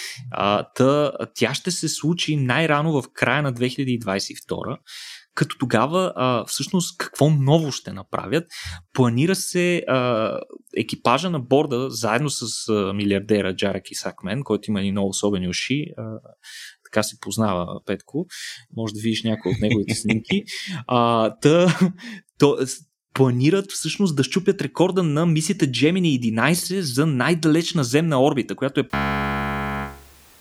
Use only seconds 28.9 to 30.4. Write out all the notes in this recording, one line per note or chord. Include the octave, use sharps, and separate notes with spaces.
C#2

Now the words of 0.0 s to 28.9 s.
А, та, тя ще се случи най-рано в края на 2022 като тогава а, всъщност какво ново ще направят? Планира се а, екипажа на борда, заедно с а, милиардера Джарек Исакмен, който има и много особени уши, а, така се познава Петко, може да видиш някои от неговите снимки. А, та, то, планират всъщност да щупят рекорда на мисията Gemini 11 за най-далечна земна орбита, която е